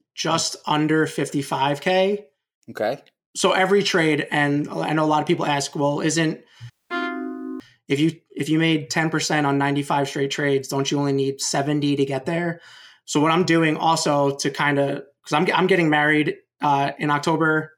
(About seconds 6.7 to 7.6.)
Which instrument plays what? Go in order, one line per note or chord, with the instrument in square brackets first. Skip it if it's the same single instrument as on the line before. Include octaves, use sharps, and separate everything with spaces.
[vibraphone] C4 D#4 F#4 [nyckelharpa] F4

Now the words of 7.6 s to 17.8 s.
if you if you made ten percent on ninety five straight trades, don't you only need seventy to get there? So what I'm doing also to kind of because I'm I'm getting married uh, in October.